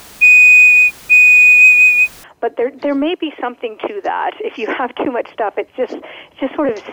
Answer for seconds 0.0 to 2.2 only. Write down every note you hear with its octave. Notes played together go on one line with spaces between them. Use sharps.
D#7
D#7